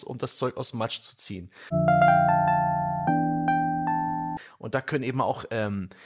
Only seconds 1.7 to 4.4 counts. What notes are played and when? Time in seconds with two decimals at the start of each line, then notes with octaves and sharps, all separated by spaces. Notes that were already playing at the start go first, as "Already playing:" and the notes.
Already playing: F2 D3 F3 E5
1.88 F5
2.02 F5
2.08 G5
2.29 A5
2.48 A5
3.07 E3 B3 D4 G5
3.48 G5
3.87 A5